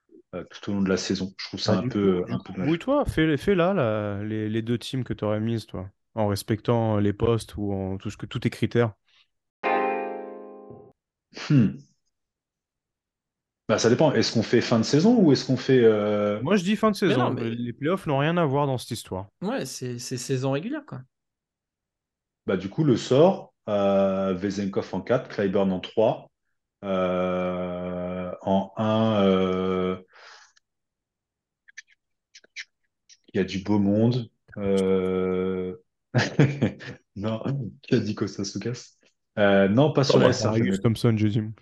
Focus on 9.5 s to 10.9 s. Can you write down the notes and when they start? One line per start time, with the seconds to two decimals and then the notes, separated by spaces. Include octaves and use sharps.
9.63 G#3 C4 D#4 F4 G4 A4